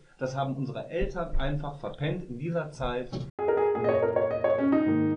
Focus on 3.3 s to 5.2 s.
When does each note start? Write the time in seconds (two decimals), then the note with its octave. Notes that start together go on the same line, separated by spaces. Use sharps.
3.39 G#4
3.48 A#4
3.57 G#4
3.75 A#2 A#3 G#4
3.84 D#5
3.89 C#5
4.02 A#4
4.16 C#5
4.31 D#5
4.44 C#5
4.58 C#4
4.72 D#4
4.86 G#2 D#3 A#3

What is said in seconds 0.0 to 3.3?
Das haben unsere Eltern einfach verpennt in dieser Zeit